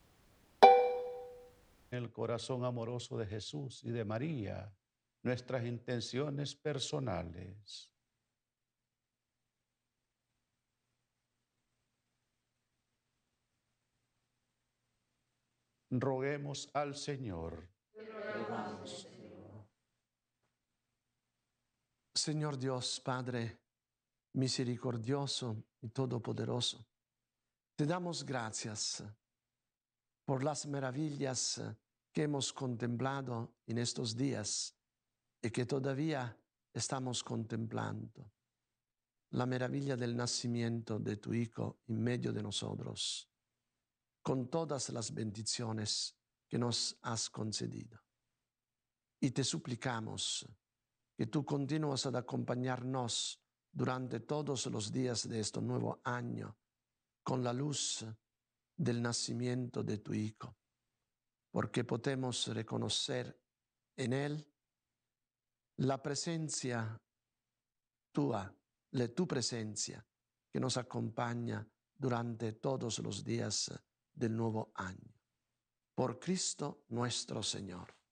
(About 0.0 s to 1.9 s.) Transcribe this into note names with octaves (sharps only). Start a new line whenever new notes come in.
B4 G5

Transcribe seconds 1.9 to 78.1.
el corazón amoroso de Jesús y de María nuestras intenciones personales. Roguemos al Señor. Señor Dios, Padre misericordioso y todopoderoso, te damos gracias por las maravillas que hemos contemplado en estos días y que todavía estamos contemplando. La maravilla del nacimiento de tu Hijo en medio de nosotros con todas las bendiciones que nos has concedido. Y te suplicamos que tú continúas a acompañarnos durante todos los días de este nuevo año con la luz del nacimiento de tu Hijo, porque podemos reconocer en Él la presencia tua, de tu presencia que nos acompaña durante todos los días del nuevo año. Por Cristo nuestro Señor.